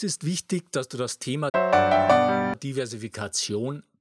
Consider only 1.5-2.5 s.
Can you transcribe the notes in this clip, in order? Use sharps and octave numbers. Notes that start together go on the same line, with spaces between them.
F#3 C5 E5
G2 D5 F#5
G2 E5 G5
B2 D5 F#5
G3